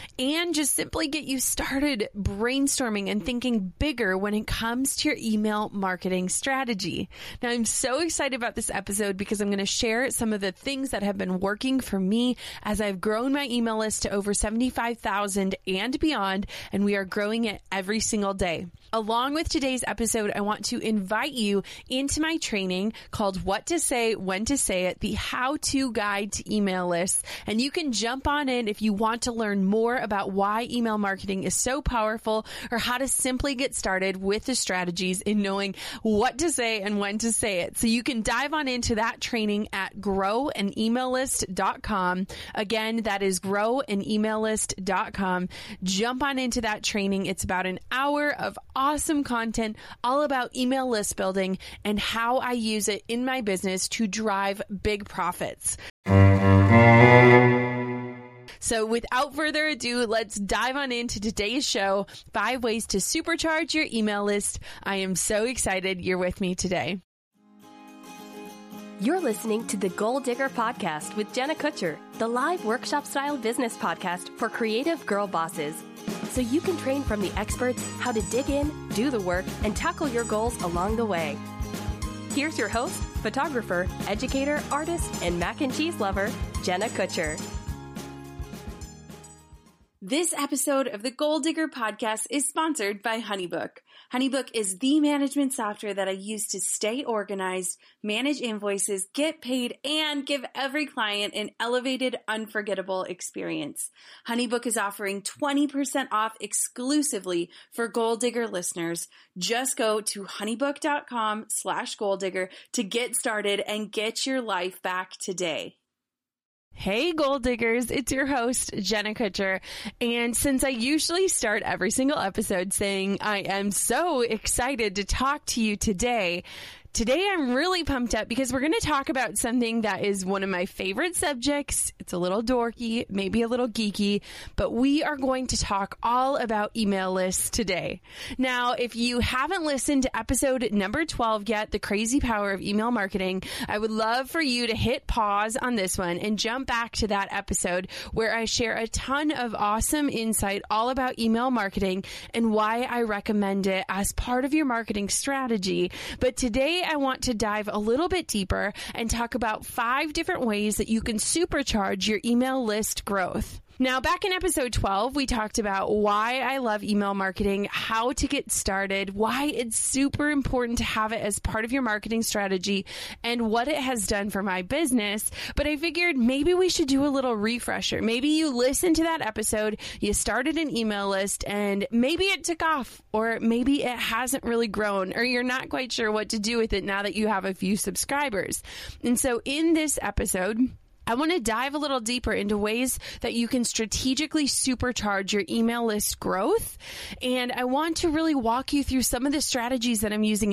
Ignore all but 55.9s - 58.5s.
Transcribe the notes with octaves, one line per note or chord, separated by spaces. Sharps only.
G2
G2
A#2
B2